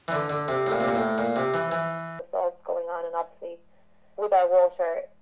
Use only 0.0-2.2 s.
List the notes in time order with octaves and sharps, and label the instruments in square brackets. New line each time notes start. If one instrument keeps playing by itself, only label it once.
[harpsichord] E3
D3
D3
C3
A2
A#2
C3
A#2
A2
A#2
C3
E3
E3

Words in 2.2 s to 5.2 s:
assaults going on and obviously with our water